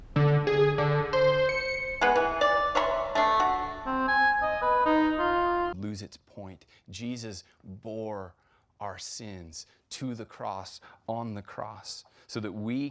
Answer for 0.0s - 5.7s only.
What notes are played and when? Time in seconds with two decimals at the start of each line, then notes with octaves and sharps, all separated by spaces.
0.16 D3
0.47 G#4
0.78 D3
1.13 C5
1.49 C#7
2.01 G#3 B3
2.16 E3
2.41 D5
2.75 C#5 E5 B5 C6
3.15 A3 D4
3.40 F#4
3.86 C4
4.08 G#5
4.42 D#5
4.62 B4
4.86 D#4
5.19 F4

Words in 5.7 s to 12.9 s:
lose its point. Jesus bore our sins to the cross, on the cross, so that we